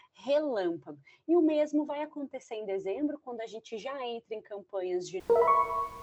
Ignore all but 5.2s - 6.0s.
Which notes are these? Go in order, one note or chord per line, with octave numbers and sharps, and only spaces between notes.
A#4
E5
B5
C#6